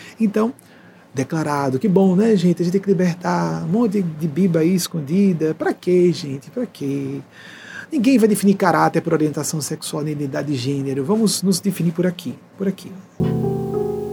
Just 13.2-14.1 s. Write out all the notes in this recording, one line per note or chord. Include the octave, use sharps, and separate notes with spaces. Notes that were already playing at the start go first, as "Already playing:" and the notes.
Already playing: E2 C3 E3 A3 F#4
G4
F#4 G#4